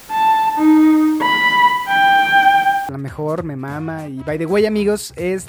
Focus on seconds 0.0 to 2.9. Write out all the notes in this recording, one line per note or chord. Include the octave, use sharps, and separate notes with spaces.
A5
D#4
B5
G5